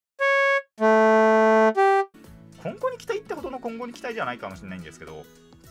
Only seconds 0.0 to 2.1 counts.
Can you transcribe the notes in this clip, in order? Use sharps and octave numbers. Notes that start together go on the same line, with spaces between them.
C#5
A3
G4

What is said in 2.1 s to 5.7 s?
今後に期待ってほどの今後に期待じゃないかもしれないんですけど、